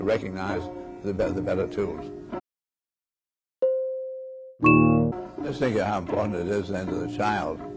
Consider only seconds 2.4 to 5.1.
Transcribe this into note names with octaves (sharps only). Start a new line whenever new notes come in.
C5
D#2 A#2 D#4 C#6 E7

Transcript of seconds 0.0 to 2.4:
recognize the, be the better tools.